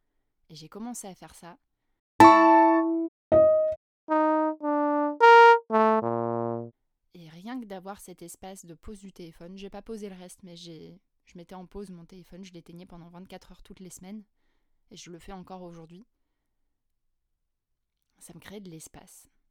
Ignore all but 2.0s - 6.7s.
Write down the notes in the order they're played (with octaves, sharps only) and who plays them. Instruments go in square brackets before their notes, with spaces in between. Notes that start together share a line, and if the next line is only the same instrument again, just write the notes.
[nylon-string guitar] E4 [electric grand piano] A5 C#6
[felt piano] D#5
[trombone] D#4
D4
A#4
A3
A#2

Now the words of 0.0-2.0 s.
Et j'ai commencé à faire ça,